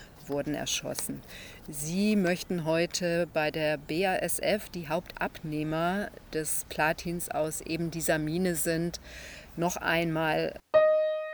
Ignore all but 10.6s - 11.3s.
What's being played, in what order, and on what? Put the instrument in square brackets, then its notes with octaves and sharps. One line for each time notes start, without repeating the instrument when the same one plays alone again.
[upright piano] D#5